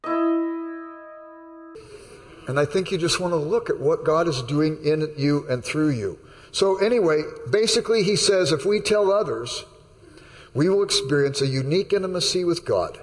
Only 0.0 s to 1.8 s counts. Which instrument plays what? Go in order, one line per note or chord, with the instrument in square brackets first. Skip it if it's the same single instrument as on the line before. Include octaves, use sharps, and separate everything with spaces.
[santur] E4 D#5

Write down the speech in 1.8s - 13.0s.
And I think you just want to look at what God is doing in you and through you. So, anyway, basically, he says if we tell others, we will experience a unique intimacy with God.